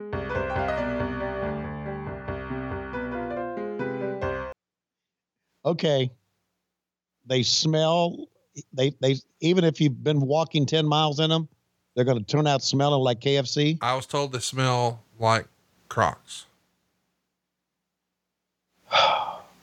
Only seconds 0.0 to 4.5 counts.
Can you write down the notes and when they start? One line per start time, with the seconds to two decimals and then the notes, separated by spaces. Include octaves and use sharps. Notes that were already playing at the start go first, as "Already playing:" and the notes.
Already playing: G#3
0.13 C2
0.29 B4
0.35 C2 C5
0.50 G5
0.56 C2 F5
0.68 D#5
0.78 B2 D5
1.00 C2
1.20 G3
1.42 D2
1.64 D2
1.86 G3
2.07 C2
2.28 C2
2.50 C3
2.71 C2
2.92 B2 B4
3.11 F4 B4
3.30 D5
3.36 F4 C5
3.57 G#3
3.79 C3 B4
4.01 G3
4.21 C2 C5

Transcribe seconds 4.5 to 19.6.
okay. They smell they they even if you've been walking 10 miles in them, they're going to turn out smelling like KFC. I was told they smell like Crocs.